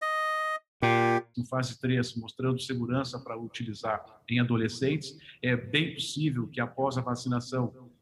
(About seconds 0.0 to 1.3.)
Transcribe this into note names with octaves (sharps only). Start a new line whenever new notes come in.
D#5
A#2 G4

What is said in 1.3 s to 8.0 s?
com fase 3, mostrando segurança para utilizar em adolescentes. É bem possível que após a vacinação